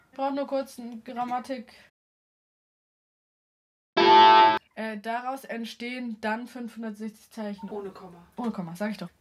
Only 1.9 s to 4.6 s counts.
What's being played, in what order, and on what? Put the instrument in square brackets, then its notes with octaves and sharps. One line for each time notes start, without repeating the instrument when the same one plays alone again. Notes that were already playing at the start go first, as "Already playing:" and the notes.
[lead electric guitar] E4 A4 [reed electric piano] F4 G4 A5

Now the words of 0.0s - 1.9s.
Ich brauche nur kurz eine Grammatik.